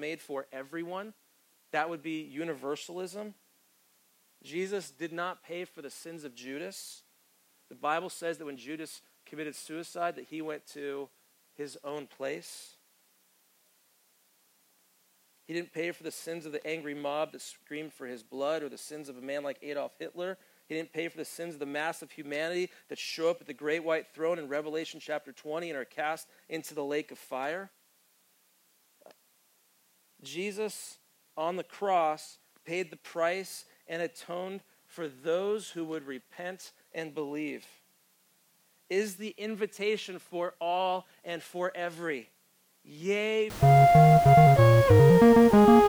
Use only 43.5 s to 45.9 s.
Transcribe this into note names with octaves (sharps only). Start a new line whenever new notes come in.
C#3 F5
D#3
C#3 F5
D#3
C#3
A#2 C#5
G#2 A#4
C#3
F3
A#3
A#3
G#3 G#4
A#3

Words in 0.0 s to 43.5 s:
made for everyone? That would be universalism. Jesus did not pay for the sins of Judas. The Bible says that when Judas committed suicide that he went to his own place. He didn't pay for the sins of the angry mob that screamed for his blood or the sins of a man like Adolf Hitler. He didn't pay for the sins of the mass of humanity that show up at the great white throne in Revelation chapter 20 and are cast into the lake of fire. Jesus on the cross paid the price and atoned for those who would repent and believe. Is the invitation for all and for every. Yea,